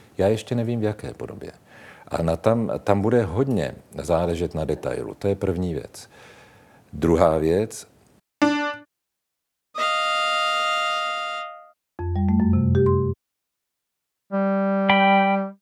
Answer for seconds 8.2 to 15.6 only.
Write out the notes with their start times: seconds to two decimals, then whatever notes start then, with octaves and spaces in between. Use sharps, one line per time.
8.42 D4
9.75 D#5 F5
11.99 F2
12.16 G3
12.29 A3
12.40 F#2
12.53 C3
12.75 G4
12.86 C6
14.33 G3
14.90 G5 B5